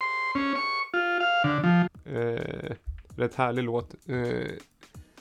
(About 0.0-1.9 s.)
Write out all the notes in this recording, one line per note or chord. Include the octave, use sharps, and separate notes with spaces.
C6
C#4
C#6
F4
F5
D3
F3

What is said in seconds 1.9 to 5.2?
eh, rätt härlig låt. Eh,